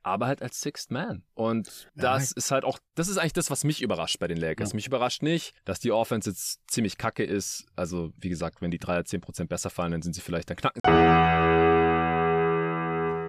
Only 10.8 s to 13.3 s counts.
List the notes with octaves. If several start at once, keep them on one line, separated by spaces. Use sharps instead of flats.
E2 F#5